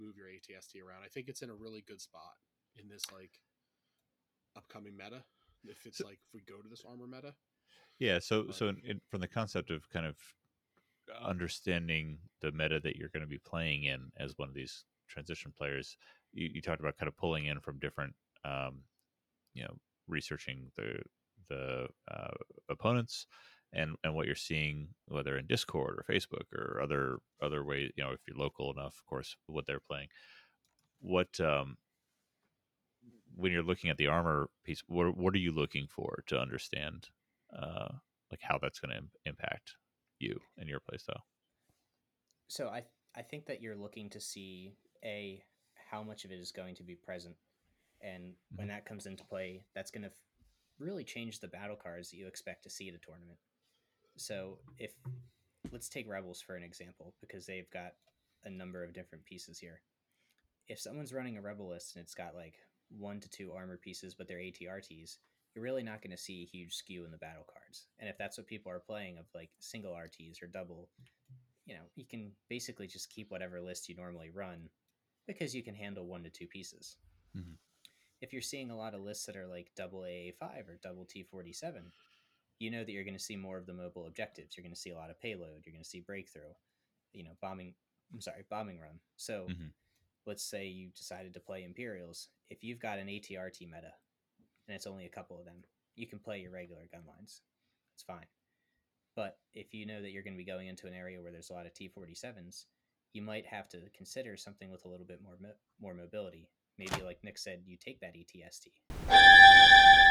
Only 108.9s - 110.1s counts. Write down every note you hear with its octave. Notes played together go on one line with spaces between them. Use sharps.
G5 G#6 A6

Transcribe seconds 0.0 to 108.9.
move your ATST around. I think it's in a really good spot in this like upcoming meta. If it's like if we go to this armor meta. Yeah. So so in, in, from the concept of kind of understanding the meta that you're going to be playing in as one of these transition players, you, you talked about kind of pulling in from different, um, you know, researching the the uh, opponents and and what you're seeing whether in discord or facebook or other other ways you know if you're local enough of course what they're playing. What um when you're looking at the armor piece what, what are you looking for to understand uh like how that's going to Im- impact you in your playstyle so i i think that you're looking to see a how much of it is going to be present and when mm-hmm. that comes into play that's going to f- really change the battle cards that you expect to see at a tournament so if let's take Rebels for an example because they've got a number of different pieces here. If someone's running a Rebel list and it's got like one to two armor pieces, but they're ATRTs, you're really not going to see a huge skew in the battle cards. And if that's what people are playing of like single RTs or double, you know, you can basically just keep whatever list you normally run because you can handle one to two pieces. Mm-hmm. If you're seeing a lot of lists that are like double AA5 or double T47, you know that you're going to see more of the mobile objectives. You're going to see a lot of payload. You're going to see breakthrough, you know, bombing. I'm sorry, bombing run. So mm-hmm. let's say you decided to play Imperials. If you've got an ATRT meta and it's only a couple of them, you can play your regular gun lines. It's fine. But if you know that you're going to be going into an area where there's a lot of T47s, you might have to consider something with a little bit more mo- more mobility. Maybe like Nick said, you take that ATST.